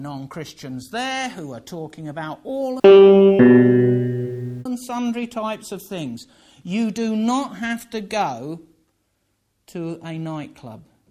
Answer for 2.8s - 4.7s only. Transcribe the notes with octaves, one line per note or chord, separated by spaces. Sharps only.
G3
B2